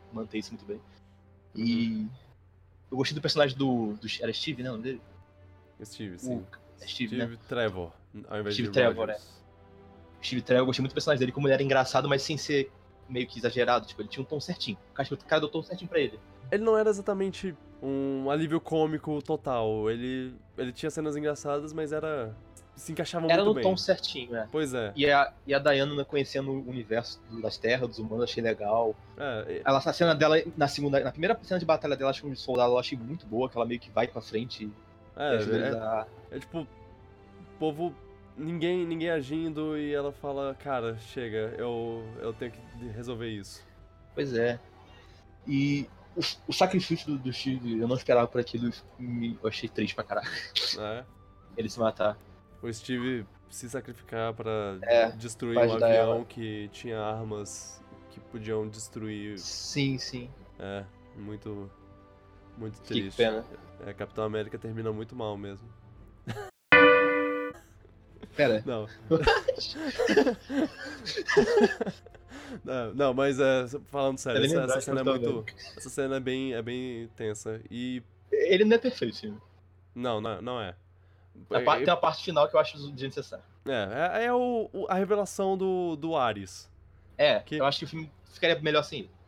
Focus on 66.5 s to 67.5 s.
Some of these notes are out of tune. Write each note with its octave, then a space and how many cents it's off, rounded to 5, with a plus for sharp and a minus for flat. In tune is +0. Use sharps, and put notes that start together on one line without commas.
D4 +0 B4 +0